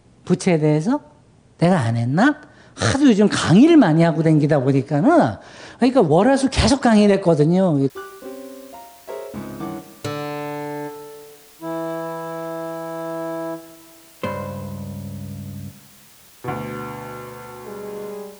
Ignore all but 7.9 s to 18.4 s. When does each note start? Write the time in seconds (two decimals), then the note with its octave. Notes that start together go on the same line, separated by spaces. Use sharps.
7.95 G4 D6 F#6
8.22 C4 C#4 G4
8.73 F5 A#5
9.08 G#4 A#4 C5 C#5 E5
9.34 C#2 G#2 C3
9.60 G2 D#3 E3 C#4 F#5 D6
10.04 D3
11.62 E3 E4
14.23 C#2 G2 C5
16.44 D2 B2
17.65 G3 G#3 G#4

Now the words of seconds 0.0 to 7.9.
부채에 대해서 내가 안 했나? 하도 요즘 강의를 많이 하고 다니다 보니까는 그러니까 월화수 계속 강의를 했거든요.